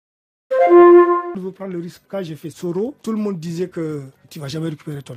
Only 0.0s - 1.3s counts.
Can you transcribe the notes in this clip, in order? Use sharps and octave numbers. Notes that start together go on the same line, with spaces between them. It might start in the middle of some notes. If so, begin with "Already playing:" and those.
C5
F5
F4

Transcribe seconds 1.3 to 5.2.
ne veut prendre le risque. Quand j'ai fait Soro, tout le monde disait que tu vas jamais récupérer ton